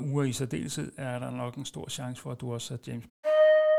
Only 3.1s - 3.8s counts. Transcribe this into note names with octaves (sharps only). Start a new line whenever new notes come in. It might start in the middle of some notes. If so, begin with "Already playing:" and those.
D#5